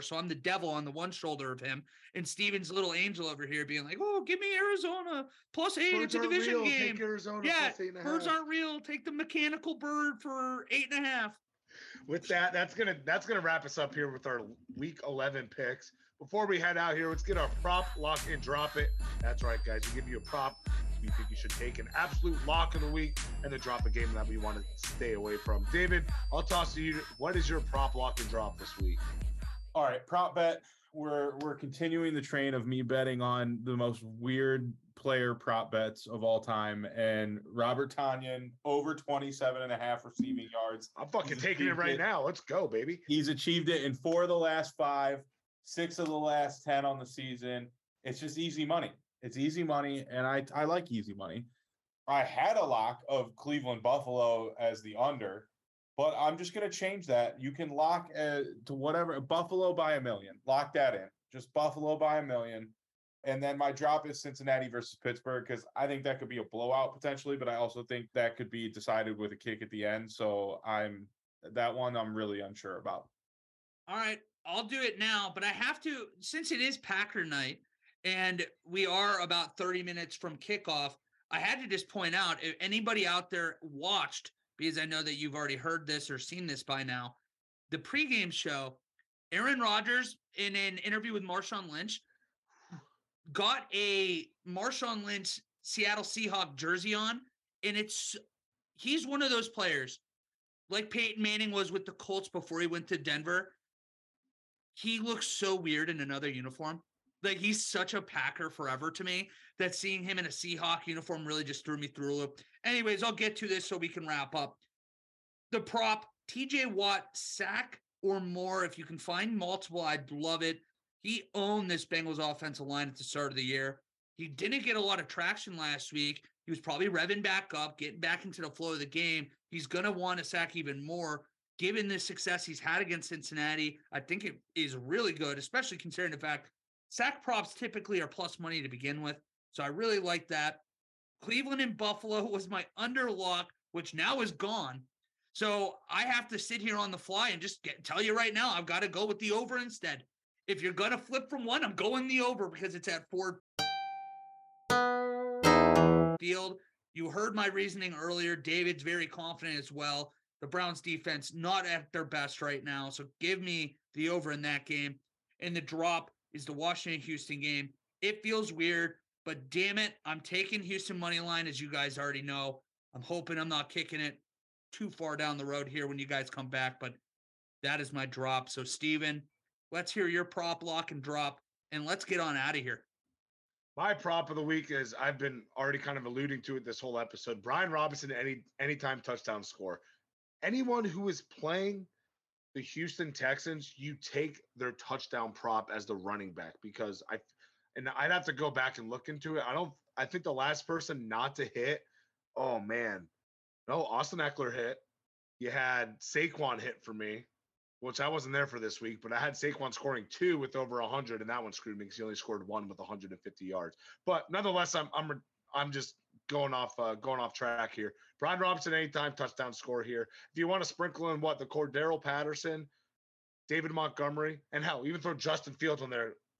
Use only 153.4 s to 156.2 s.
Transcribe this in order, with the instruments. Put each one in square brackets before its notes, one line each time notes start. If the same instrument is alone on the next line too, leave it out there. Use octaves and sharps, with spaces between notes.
[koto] G5
B3
[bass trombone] E2 [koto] D#4 E4 C5
[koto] E3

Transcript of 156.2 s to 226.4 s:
Field. You heard my reasoning earlier. David's very confident as well. The Browns defense not at their best right now. So give me the over in that game. And the drop is the Washington Houston game. It feels weird, but damn it, I'm taking Houston money line as you guys already know. I'm hoping I'm not kicking it too far down the road here when you guys come back, but that is my drop. So Steven, let's hear your prop lock and drop and let's get on out of here. My prop of the week is I've been already kind of alluding to it this whole episode. Brian Robinson, any anytime touchdown score. Anyone who is playing the Houston Texans, you take their touchdown prop as the running back because I and I'd have to go back and look into it. I don't I think the last person not to hit, oh man. No, Austin Ekeler hit. You had Saquon hit for me, which I wasn't there for this week, but I had Saquon scoring two with over 100, and that one screwed me because he only scored one with 150 yards. But nonetheless, I'm I'm I'm just going off uh, going off track here. Brian Robinson, anytime touchdown score here. If you want to sprinkle in what the Cordarrelle Patterson, David Montgomery, and hell, even throw Justin Fields on there,